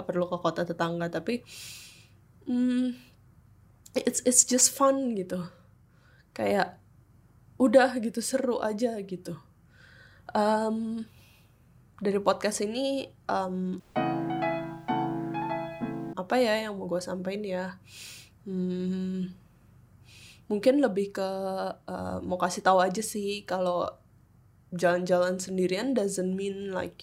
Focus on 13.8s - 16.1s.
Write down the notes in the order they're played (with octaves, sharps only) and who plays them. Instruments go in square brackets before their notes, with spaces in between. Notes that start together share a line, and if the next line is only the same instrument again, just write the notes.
[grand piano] C#3 E3 A3 C4 D#5 F#5
F#5
E5 G#5
C#3 E3 A3 C4 F#5 A5
G#5
A5
E5 G#5
C#3 E3 A3 C4